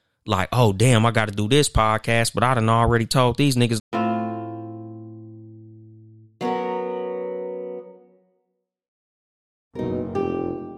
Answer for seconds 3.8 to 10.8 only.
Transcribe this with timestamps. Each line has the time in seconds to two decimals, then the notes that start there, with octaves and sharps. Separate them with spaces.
3.93 A2 C4 F4
6.41 F#3 B3 C#4 A#4
9.75 F#1 B2 D#4 A#4
10.15 F1 G4